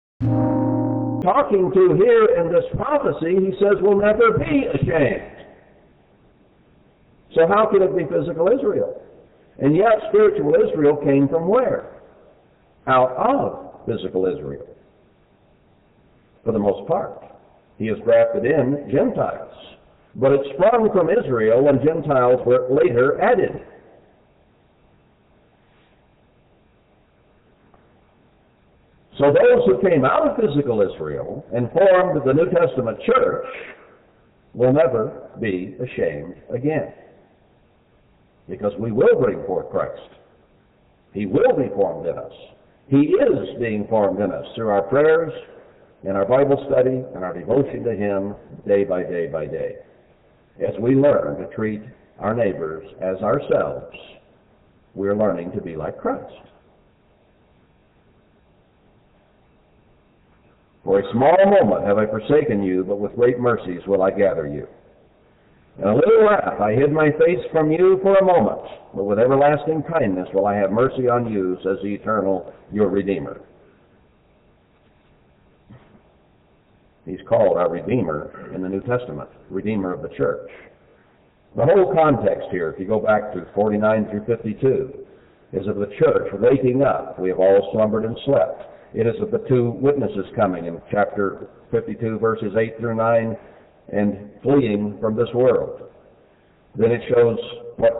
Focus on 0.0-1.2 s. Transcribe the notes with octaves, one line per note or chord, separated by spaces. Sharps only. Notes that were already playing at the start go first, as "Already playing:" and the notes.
A#2 C4 D4 D#4